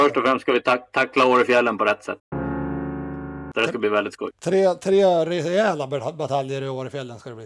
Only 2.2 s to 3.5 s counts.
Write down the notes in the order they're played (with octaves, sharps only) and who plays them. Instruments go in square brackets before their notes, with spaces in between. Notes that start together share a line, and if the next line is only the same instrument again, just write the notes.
[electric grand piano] D2 C#3 F3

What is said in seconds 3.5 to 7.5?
Det ska bli väldigt skoj. Tre, tre rejäla bat- bataljer i år i fjällen ska det bli.